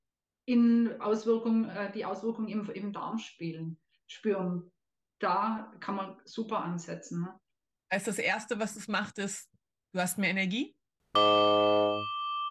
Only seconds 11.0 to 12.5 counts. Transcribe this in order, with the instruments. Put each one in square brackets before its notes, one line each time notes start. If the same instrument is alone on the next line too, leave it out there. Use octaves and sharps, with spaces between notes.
[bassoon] G#2 [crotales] D6 G7